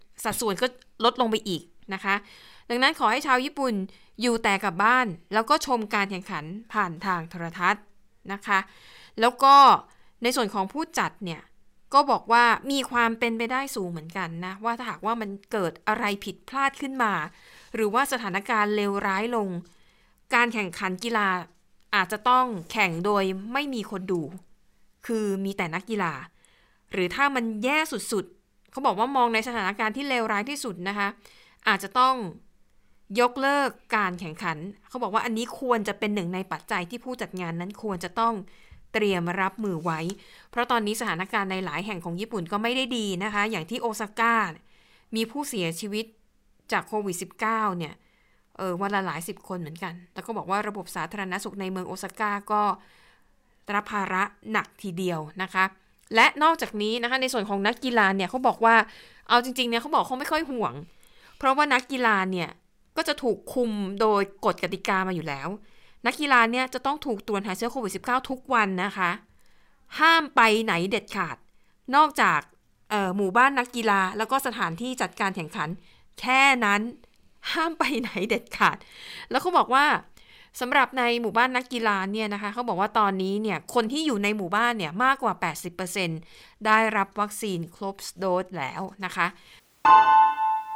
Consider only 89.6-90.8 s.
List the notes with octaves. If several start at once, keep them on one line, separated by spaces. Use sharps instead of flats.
A5 C6 F#6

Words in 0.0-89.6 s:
สัดส่วนก็ลดลงไปอีกนะคะดังนั้นขอให้ชาวญี่ปุ่นอยู่แต่กับบ้าน แล้วก็ชมการแข่งขันผ่านทางโทรทัศน์นะคะแล้วก็ในส่วนของผู้จัดเนี่ยก็บอกว่ามีความเป็นไปได้สูงเหมือนกันนะ ว่าถ้าหากว่ามันเกิดอะไรผิดพลาดขึ้นมาหรือว่าสถานการณ์เลวร้ายลงการแข่งขันกีฬาอาจจะต้องแข่งโดยไม่มีคนดูคือมีแต่นักกีฬาหรือถ้ามันแย่สุดๆ เขาบอกว่ามองในสถานการณ์ที่เลวร้ายที่สุดนะคะอาจจะต้องยกเลิกการแข่งขันเขาบอกว่าอันนี้ควรจะเป็นหนึ่งในปัจจัยที่ผู้จัดงานนั้นควรจะต้องเตรียมรับมือไว้เพราะตอนนี้สถานการณ์ในหลายแห่งของญี่ปุ่นก็ไม่ได้ดีนะคะ อย่างที่โอซาก้ามีผู้เสียชีวิต จากโควิด -19 เนี่ย เออวันละหลายสิบคนเหมือนกัน แล้วก็บอกว่าระบบสาธารณสุขในเมืองโอซาก้าก็รับภาระหนักทีเดียวนะคะและนอกจากนี้นะคะในส่วนของนักกีฬาเนี่ยเขาบอกว่าเอาจริงๆเนี่ยเขาบอกเขาไม่ค่อยห่วงราะว่านักกีฬาเนี่ยก็จะถูกคุมโดยกฎกติกามาอยู่แล้ว นักกีฬาเนี่ยจะต้องถูกตรวจหาเชื้อโควิด -19 ทุกวันนะคะ ห้ามไปไหนเด็ดขาดนอกจากหมู่บ้านนักกีฬา แล้วก็สถานที่จัดการแข่งขันแค่นั้นห้ามไปไหนเด็ดขาดแล้วเขาบอกว่าสำหรับในหมู่บ้านนักกีฬาเนี่ยนะคะเขาบอกว่าตอนนี้เนี่ยคนที่อยู่ในหมู่บ้านเนี่ยมากกว่า 80%ได้รับวัคซีนครบโดสแล้วนะคะ